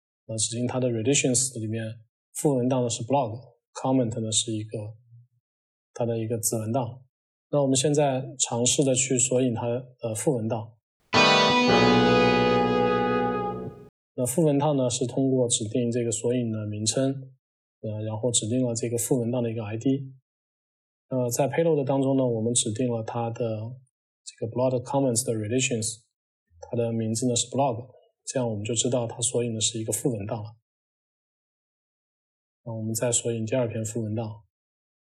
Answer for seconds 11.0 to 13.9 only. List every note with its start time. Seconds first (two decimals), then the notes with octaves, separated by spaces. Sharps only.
11.14 D#3 G3 A3 B3 B4 B5
11.68 B1 A#2 G#4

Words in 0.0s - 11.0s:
那指定它的 relations 里面 父文档呢是 blog，comment 呢是一个 它的一个子文档。那我们现在尝试的去索引它的父文档，